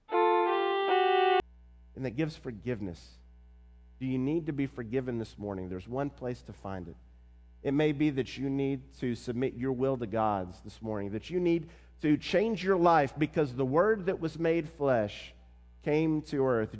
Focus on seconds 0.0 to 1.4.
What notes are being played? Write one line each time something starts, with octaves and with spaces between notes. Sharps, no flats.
F4 A4
G4
F#4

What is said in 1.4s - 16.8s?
and that gives forgiveness. Do you need to be forgiven this morning? There's one place to find it. It may be that you need to submit your will to God's this morning, that you need to change your life because the Word that was made flesh came to earth.